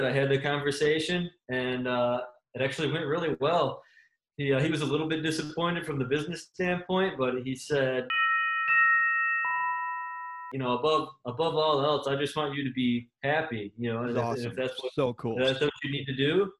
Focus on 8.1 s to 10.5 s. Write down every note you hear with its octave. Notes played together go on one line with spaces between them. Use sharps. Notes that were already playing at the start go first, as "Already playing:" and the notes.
Already playing: E6 A#6 D#7 F#7
E6 A#6 E7
B5